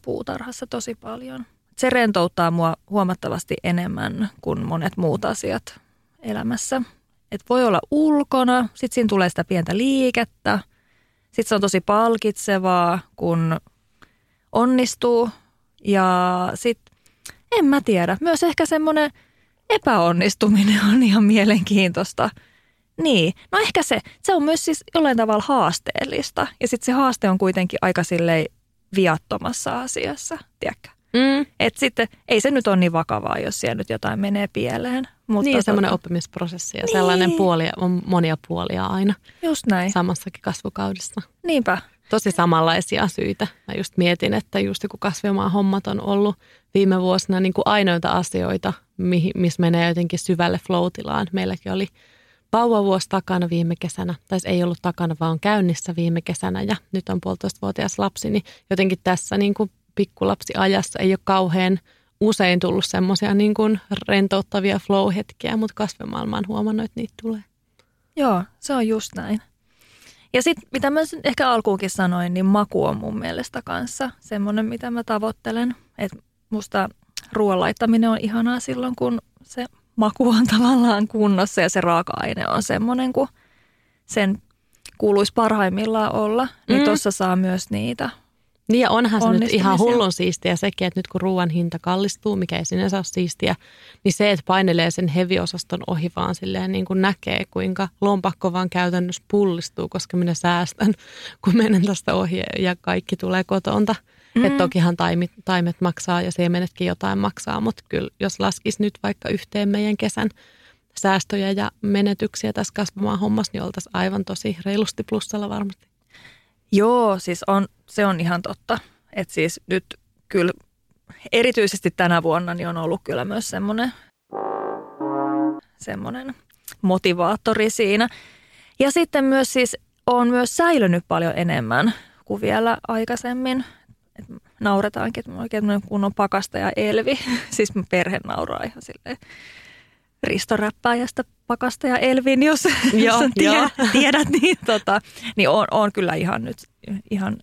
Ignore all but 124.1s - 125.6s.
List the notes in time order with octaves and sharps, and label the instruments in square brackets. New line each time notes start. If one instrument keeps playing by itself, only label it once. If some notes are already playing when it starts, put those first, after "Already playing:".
[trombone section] G#1 F#2 G4
[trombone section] C#3 [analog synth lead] D#4